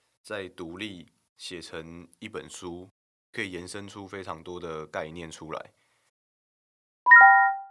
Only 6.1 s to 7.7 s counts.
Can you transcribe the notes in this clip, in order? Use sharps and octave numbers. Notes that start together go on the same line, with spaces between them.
G5 B5 F6 A#6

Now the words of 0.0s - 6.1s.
再独立写成一本书，可以延伸出非常多的概念出来。